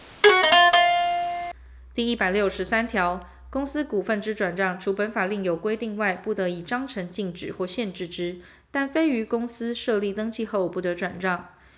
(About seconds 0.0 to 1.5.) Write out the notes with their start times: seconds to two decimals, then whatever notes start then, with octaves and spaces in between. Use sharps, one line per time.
0.24 G#4
0.29 F#4
0.43 D#4
0.52 F4
0.73 F4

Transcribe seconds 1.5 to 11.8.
第一百六十三条，公司股份之转让，除本法另有规定外，不得以章程禁止或限制之，但非于公司设立登记后不得转让。